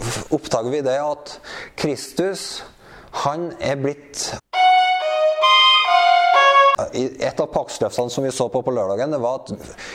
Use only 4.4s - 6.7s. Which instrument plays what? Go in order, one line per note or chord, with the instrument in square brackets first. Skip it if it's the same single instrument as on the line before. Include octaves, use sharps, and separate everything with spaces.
[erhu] F#5
D#5
[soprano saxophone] C6 [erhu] D#6
[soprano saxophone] F5 [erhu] F#5
[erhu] C#5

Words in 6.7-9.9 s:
Et av paktsløftene som vi så på på lørdagen, det var at,